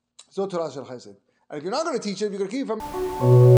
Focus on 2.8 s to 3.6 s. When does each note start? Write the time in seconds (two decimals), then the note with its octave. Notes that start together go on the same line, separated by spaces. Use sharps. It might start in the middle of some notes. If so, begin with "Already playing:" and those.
Already playing: D4
2.93 F#4
3.20 B2 C#5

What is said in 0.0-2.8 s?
So Torah shel chesed. And if you're not going to teach it, if you're going to keep it from